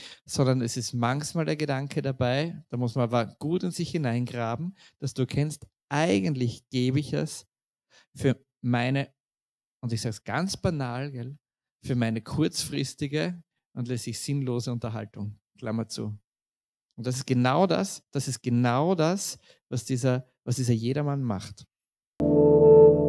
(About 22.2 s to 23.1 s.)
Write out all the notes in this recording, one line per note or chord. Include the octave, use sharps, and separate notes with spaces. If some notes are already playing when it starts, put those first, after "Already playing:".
Already playing: E2 D3 A3 D4
A4
A4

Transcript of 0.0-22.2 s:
Sondern es ist manchmal der Gedanke dabei, da muss man aber gut in sich hineingraben, dass du kennst, eigentlich gebe ich es für meine, und ich sage es ganz banal, gell, für meine kurzfristige und letztlich sinnlose Unterhaltung. Klammer zu. Und das ist genau das, das ist genau das, was dieser, was dieser Jedermann macht.